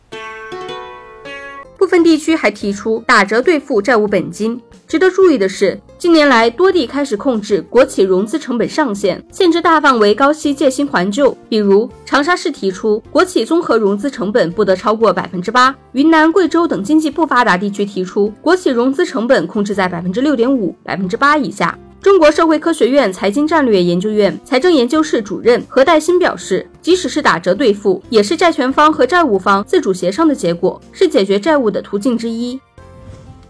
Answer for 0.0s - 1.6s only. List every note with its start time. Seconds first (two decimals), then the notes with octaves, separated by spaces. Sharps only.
0.12 A3 A4
0.52 F#4
0.61 A4
0.68 B4
1.25 C#4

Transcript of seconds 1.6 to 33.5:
部分地区还提出打折兑付债务本金。值得注意的是，近年来多地开始控制国企融资成本上限，限制大范围高息借新还旧。比如，长沙市提出国企综合融资成本不得超过百分之八；云南、贵州等经济不发达地区提出国企融资成本控制在百分之六点五、百分之八以下。中国社会科学院财经战略研究院财政研究室主任何代新表示，即使是打折兑付，也是债权方和债务方自主协商的结果，是解决债务的途径之一。